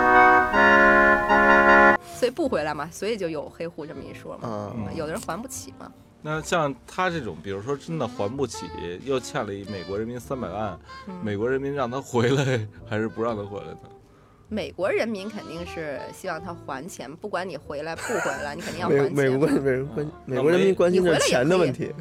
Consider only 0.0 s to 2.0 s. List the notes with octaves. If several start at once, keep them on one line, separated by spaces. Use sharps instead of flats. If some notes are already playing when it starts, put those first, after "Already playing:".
Already playing: B3 D#4 F#4
F#5
G#3 C#4 F4 A#5
G#3 C#4 F4 A#5
A#5
A#5